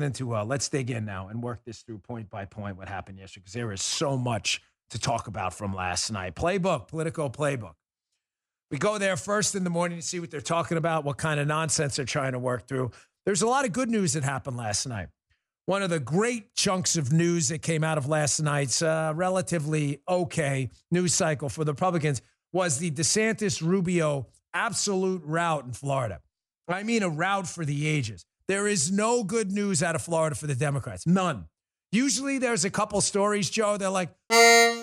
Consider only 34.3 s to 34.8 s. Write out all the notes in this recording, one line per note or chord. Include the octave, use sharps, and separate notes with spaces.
A#3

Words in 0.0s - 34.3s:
into, uh, let's dig in now and work this through point by point what happened yesterday because there is so much to talk about from last night. Playbook, Politico Playbook. We go there first in the morning to see what they're talking about, what kind of nonsense they're trying to work through. There's a lot of good news that happened last night. One of the great chunks of news that came out of last night's uh, relatively okay news cycle for the Republicans was the DeSantis Rubio absolute rout in Florida. I mean, a rout for the ages. There is no good news out of Florida for the Democrats. None. Usually there's a couple stories, Joe. They're like,